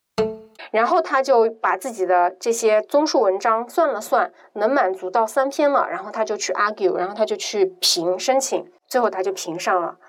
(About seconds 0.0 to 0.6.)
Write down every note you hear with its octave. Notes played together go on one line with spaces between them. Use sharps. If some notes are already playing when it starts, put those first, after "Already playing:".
A3